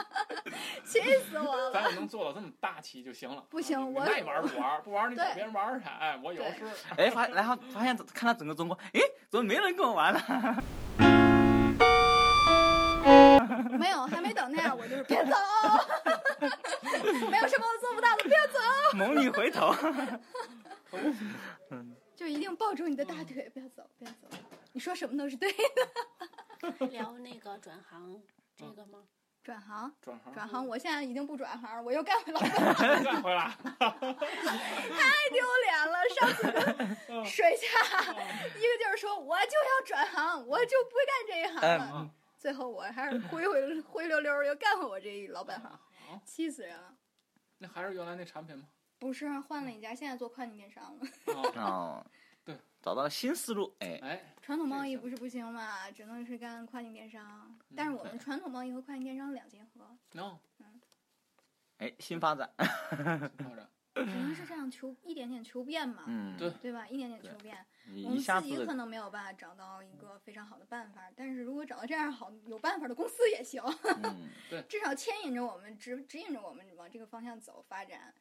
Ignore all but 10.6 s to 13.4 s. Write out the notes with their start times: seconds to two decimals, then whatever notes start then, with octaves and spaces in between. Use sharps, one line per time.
10.99 A2 C#4 F4
11.80 A#4 F#5 D6 C#7
12.47 E4
13.03 C#4 B4